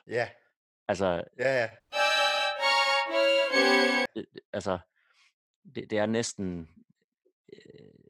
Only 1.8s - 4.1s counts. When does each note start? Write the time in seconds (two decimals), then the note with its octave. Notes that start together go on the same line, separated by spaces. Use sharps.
1.94 D5 D#5 G5 G#5 E6 G6
2.60 C#5 G#5 A#5 C#6 F6
3.10 E4 C#5 F6
3.52 B3 C#4 G4 C5 G#6 C#7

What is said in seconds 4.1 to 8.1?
det, det- altså det, det er næsten øh,